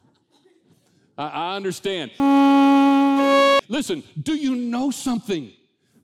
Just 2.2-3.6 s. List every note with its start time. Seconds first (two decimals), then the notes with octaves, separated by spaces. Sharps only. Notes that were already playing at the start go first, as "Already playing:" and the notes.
Already playing: C#4
3.21 C#5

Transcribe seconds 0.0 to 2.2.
I, I understand.